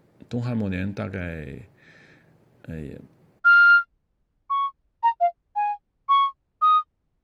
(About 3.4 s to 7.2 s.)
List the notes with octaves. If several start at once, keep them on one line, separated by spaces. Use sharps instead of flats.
F6
C#6
A#5
F5
G#5
C#6
D#6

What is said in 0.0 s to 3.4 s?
东汉末年大概，呃，